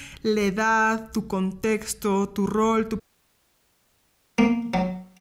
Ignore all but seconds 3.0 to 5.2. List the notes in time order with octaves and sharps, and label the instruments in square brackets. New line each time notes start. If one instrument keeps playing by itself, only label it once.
[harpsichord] A#3
F#3